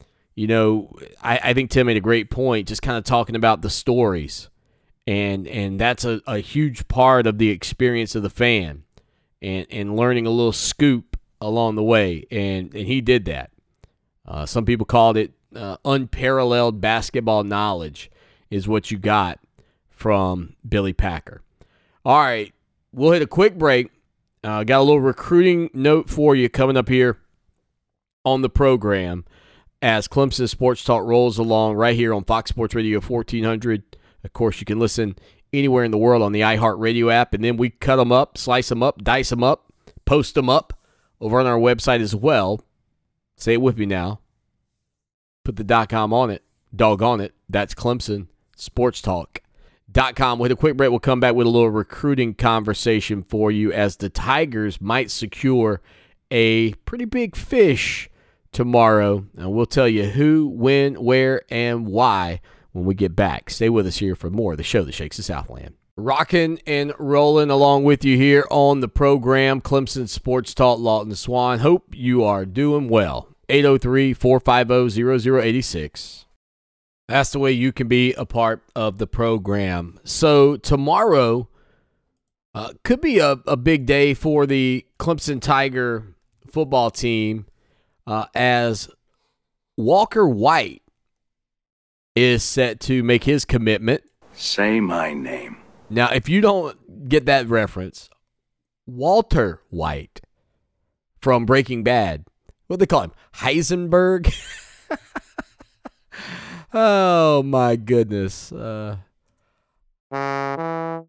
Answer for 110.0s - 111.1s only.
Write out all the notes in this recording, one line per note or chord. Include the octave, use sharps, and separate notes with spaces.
C#3
E3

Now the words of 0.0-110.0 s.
you know, I, I think Tim made a great point, just kind of talking about the stories. And and that's a, a huge part of the experience of the fan and and learning a little scoop along the way. And and he did that. Uh, some people called it uh, unparalleled basketball knowledge is what you got from Billy Packer. All right we'll hit a quick break uh, got a little recruiting note for you coming up here on the program as Clemson Sports Talk rolls along right here on Fox Sports Radio 1400 of course, you can listen anywhere in the world on the iHeartRadio app, and then we cut them up, slice them up, dice them up, post them up over on our website as well. Say it with me now. Put the dot com on it. Dog on it. That's Clemson Sports Talk. Dot com. With a quick break, we'll come back with a little recruiting conversation for you as the Tigers might secure a pretty big fish tomorrow. And we'll tell you who, when, where, and why when we get back. Stay with us here for more of the show that shakes the Southland. Rocking and rolling along with you here on the program, Clemson Sports Talk, Lawton Swan. Hope you are doing well. 803 450 0086. That's the way you can be a part of the program. So, tomorrow uh, could be a, a big day for the Clemson Tiger football team uh, as Walker White is set to make his commitment. Say my name. Now, if you don't get that reference, Walter White from Breaking Bad, what do they call him? Heisenberg? oh my goodness. Uh,